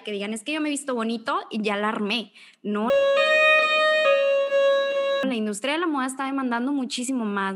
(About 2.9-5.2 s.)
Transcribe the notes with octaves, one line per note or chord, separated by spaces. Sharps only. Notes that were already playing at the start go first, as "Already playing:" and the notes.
Already playing: C#5
D#5
D#5
C#5
C#5
C#5